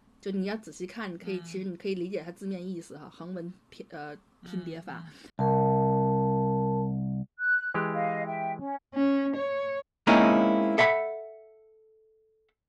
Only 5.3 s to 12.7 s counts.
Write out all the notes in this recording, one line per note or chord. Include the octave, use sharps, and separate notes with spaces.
C2 A#4 A5
F#6
E3 G#3 G4
D#5 F5
E5 G5
C#4
C#4
C#5
G#3 A#3 C4 C#4 D#4 E4
A4 E5 F#5 B5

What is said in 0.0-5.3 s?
就你要仔细看，你可以、其实你可以理解它字面意思哈，横纹拼呃拼叠嗯法。